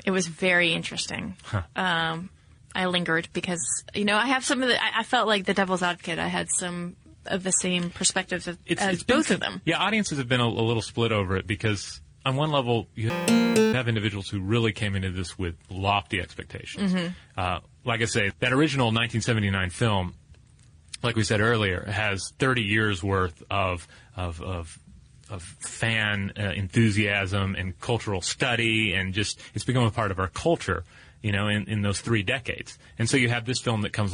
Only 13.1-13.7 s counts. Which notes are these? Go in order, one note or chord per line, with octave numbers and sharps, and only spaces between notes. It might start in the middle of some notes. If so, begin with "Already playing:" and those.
Already playing: G2 F3
A#3
A3